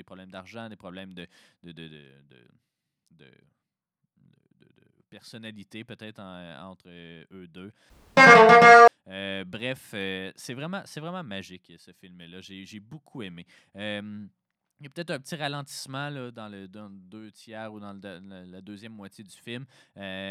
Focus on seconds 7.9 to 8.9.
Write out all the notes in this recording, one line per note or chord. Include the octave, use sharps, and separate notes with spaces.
C4
A#3
A3
A#3
A#3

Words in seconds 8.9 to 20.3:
Euh, bref, euh, c'est vraiment, vraiment magique ce film-là. J'ai, beaucoup aimé. Euh, il y a peut-être un petit ralentissement là, dans, le, dans deux tiers ou dans le- la, deuxième moitié du film,